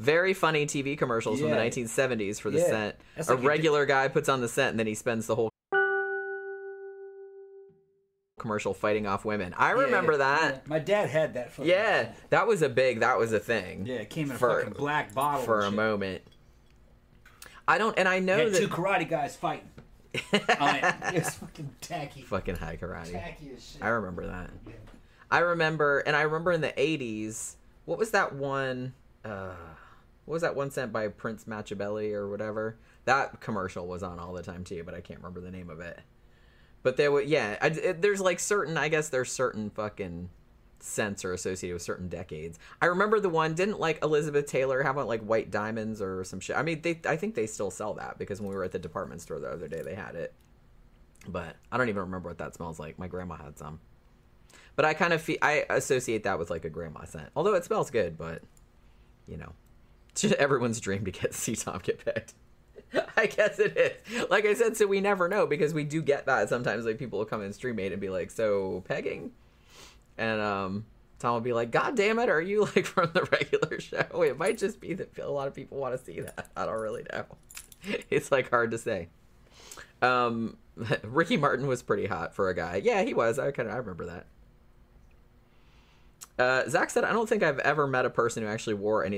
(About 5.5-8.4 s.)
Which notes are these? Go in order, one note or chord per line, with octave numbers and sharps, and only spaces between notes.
G4 F#6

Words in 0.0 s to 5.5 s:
Very funny TV commercials from the 1970s for the Yeah. scent. That's a like regular guy puts on the scent and then he spends the whole